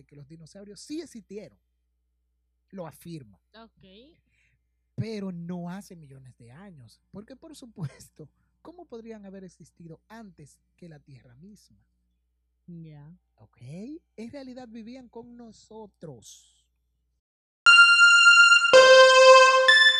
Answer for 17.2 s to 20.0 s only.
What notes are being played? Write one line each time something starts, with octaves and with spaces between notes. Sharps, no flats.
F6
C5
A6